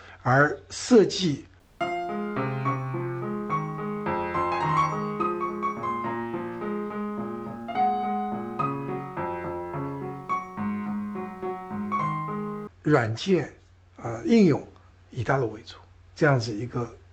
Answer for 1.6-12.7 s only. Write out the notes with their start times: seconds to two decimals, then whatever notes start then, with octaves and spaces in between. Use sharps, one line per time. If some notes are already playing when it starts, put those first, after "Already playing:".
1.81 F3 F5
2.09 G#3
2.36 C3
2.65 C3 C#6
2.94 F3
3.22 G#3
3.49 D#3 C#6
3.78 G#3
4.06 F2
4.34 F2 C6
4.52 G#5
4.60 D#3 A#5
4.69 C6
4.77 C#6
4.92 G#3
5.20 F3 D#6
5.41 C#6
5.48 G#3
5.63 C#6
5.77 A#2
5.83 C6
6.04 A#2 A#5
6.34 F3
6.61 G#3
6.90 G#3
7.18 A#2
7.46 A#2
7.68 F5
7.75 G#3 F#5
8.03 G#3
8.32 A#2
8.59 C#3 D#6
8.88 F#3
9.17 F2
9.44 F2
9.73 C#3
10.01 F#3
10.29 F#3 C#6
10.57 G#2
10.86 G#2
11.15 F#3
11.42 F#3
11.70 G#2
11.92 C#6
11.99 D#3 C6
12.28 G#3